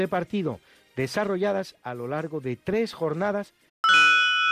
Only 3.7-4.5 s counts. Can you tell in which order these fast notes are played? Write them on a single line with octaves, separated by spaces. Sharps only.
E6 F#6 D#7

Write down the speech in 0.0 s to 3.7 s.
de partido, desarrolladas a lo largo de tres jornadas,